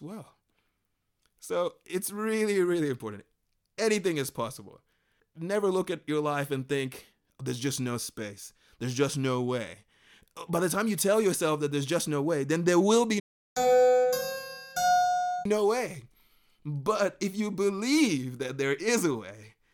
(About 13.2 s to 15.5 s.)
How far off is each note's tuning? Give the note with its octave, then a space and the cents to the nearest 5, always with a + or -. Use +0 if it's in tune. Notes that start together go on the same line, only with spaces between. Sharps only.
B3 +30
C5 +40
F#5 -45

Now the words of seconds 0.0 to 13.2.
well. So it's really, really important. Anything is possible. Never look at your life and think, there's just no space. There's just no way. By the time you tell yourself that there's just no way, then there will be